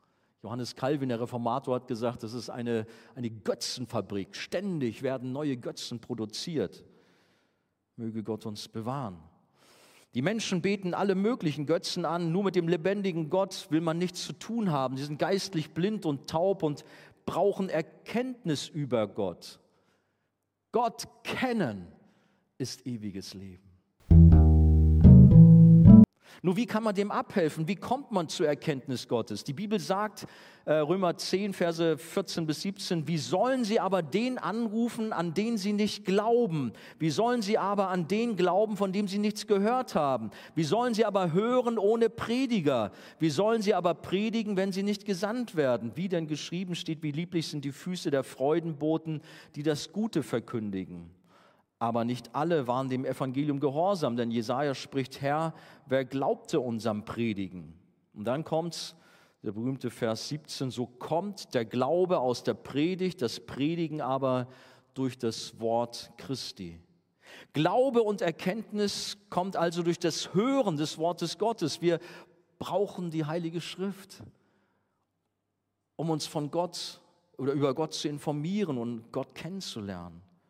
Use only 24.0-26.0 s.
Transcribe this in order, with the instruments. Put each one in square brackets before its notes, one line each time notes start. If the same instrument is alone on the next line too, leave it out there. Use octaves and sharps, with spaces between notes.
[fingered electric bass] E2
D#2
D#2 C3 F#3 G#3
A2 D#3 E3
A2 G3 A3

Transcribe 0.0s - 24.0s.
Johannes Calvin, der Reformator, hat gesagt, das ist eine, eine Götzenfabrik. Ständig werden neue Götzen produziert. Möge Gott uns bewahren. Die Menschen beten alle möglichen Götzen an, nur mit dem lebendigen Gott will man nichts zu tun haben. Sie sind geistlich blind und taub und brauchen Erkenntnis über Gott. Gott kennen ist ewiges Leben.